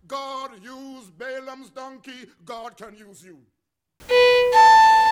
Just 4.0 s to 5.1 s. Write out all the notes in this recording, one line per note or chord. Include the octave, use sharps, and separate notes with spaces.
B4
A5